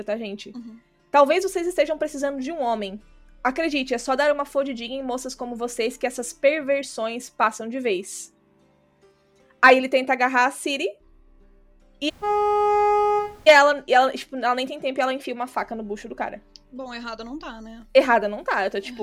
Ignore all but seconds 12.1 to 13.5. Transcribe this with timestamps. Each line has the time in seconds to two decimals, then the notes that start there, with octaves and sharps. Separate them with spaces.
12.22 G#4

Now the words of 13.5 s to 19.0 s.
ela, e ela, tipo, ela nem tem tempo e ela enfia uma faca no bucho do cara. Bom, errada não tá, né? Errada não tá, eu tô tipo.